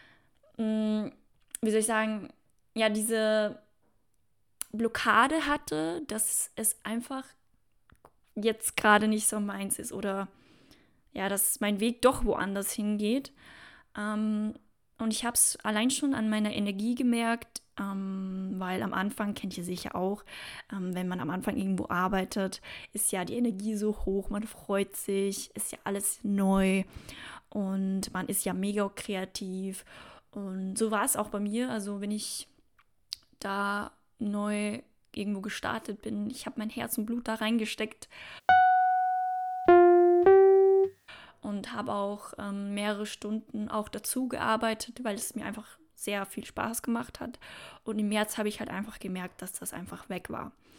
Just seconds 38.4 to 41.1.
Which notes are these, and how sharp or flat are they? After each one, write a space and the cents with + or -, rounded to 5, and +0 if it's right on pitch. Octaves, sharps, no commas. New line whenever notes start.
F#5 +0
F4 +10
G4 -25